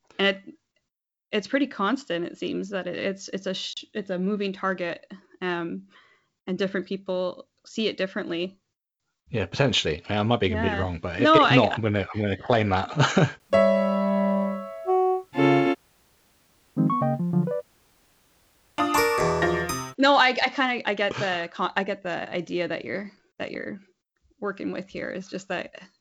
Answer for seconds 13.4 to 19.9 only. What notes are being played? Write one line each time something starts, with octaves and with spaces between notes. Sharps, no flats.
G3 C#5 E5
F#4
C#3 C#4 F4 A4
D#3 F3 G#3 C4 D#4
B3 C#6
C#3 A#3 D#5 G5
F3
D3 F3 F#3
B4 D5
D4 F4 D#6
D4 A#4 A5 C#6 D6
E2 B2
F3 F4 A#6
C3 D#6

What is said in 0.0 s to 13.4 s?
and it, it's pretty constant. It seems that it, it's it's a sh- it's a moving target, um, and different people see it differently. Yeah, potentially. I, might be completely yeah. wrong, but no, if, I, not, I'm gonna I'm gonna claim that.